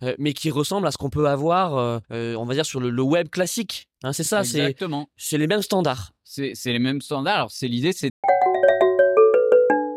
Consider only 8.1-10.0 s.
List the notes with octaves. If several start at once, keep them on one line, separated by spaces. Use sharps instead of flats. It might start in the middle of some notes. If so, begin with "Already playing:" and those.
G5
C#5 F#5
F#5
F#4
E5
C#5
E5
F#4 E5
C#5
A4
B4
B4
D4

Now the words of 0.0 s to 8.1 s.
euh, mais qui ressemblent à ce qu'on peut avoir, euh, euh, on va dire sur le, le web classique. Hein, c'est ça, c'est c'est les mêmes standards. C'est les mêmes standards. Alors c'est l'idée, c'est